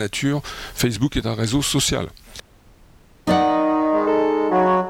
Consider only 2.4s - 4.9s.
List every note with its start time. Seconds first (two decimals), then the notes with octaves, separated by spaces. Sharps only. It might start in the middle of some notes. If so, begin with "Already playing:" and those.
3.27 D#3 D#4 D5 F#5
3.92 G#3
4.07 A4
4.51 C#3 F#3 F#4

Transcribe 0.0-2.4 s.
nature, Facebook est un réseau social.